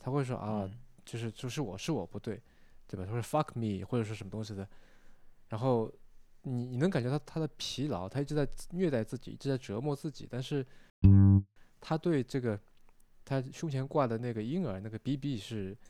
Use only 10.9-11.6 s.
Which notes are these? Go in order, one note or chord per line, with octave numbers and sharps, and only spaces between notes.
G2